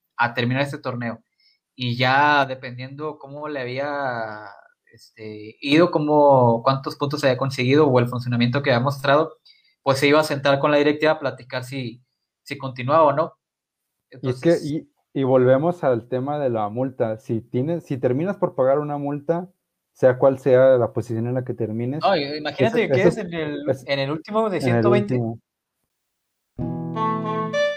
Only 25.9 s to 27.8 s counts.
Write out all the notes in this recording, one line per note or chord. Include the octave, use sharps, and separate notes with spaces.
B2 E3
A3
A3
D5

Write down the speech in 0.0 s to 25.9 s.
a terminar este torneo y ya dependiendo cómo le había este, ido, cómo, cuántos puntos había conseguido o el funcionamiento que había mostrado, pues se iba a sentar con la directiva a platicar si, si continuaba o no. y, es que, y, volvemos al tema de la multa. Si, tienes, si terminas por pagar una multa, sea cual sea la posición en la que termines. imagínate que quedes en, el, en el último de 120.